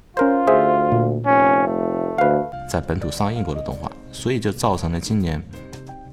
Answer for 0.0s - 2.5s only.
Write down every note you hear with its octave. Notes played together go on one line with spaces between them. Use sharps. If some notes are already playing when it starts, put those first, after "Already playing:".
C#4 F4 A#4 C5
D2 G#4 C5 E5
A#2
F1 C#4
A3
D2 B4 F5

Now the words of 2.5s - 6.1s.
在本土上映过的动画，所以就造成了今年，